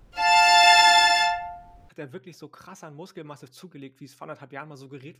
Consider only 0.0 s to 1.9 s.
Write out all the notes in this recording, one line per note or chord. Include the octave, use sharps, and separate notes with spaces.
F5 A5 A6